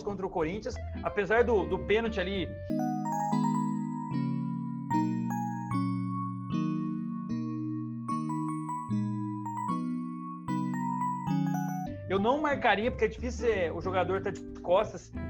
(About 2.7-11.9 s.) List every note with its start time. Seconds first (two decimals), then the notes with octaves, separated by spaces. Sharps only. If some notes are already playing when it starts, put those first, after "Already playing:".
Already playing: D#3 G#3 B3 D#4 D#5
2.79 F#5
3.05 A#5
3.12 G#5
3.20 A#5
3.32 D#3 G#3 B3 D#4 B5
3.44 A#5
3.54 B5
4.11 C#3 F3 A#3 C#4
4.90 B2 F#3 A#3 D#4 A#5
5.30 G#5
5.71 A#2 F#3 C#4 C#6
6.50 D#3 F#3 A#3 D#4
7.29 B2 A#3 D#4
8.08 D#3 A#3 D#4 C#6
8.29 B5
8.48 C#6
8.69 B5
8.89 A#2 G#3 D#4
9.46 A#5
9.57 B5
9.68 F3 B3 D#4 C#6
10.48 C#3 F#3 B3 D#4 B5
10.74 A#5
11.01 B5
11.27 D#3 F#3 C#4 G#5
11.47 G#5
11.54 F#5
11.68 F#5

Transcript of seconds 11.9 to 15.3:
Eu não marcaria, porque é difícil o jogador estar tá de costas,